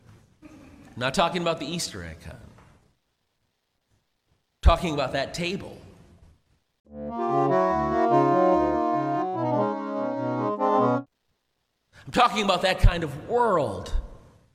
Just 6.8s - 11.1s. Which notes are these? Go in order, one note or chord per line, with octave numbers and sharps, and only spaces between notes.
D2
A#3
F4 G4
C#3
F#3 E4 F#4
D2
A#3
C#3 D#4 F4
F#3
D2
A#3
C#3
F#3
B2 E4
D#4
D4
G#3 C#4 D#4
G#3
B2
B2
G#3
G#3 C4 D4
C4
B2 B3 C#4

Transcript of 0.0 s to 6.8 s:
Not talking about the Easter. I'm talking about that table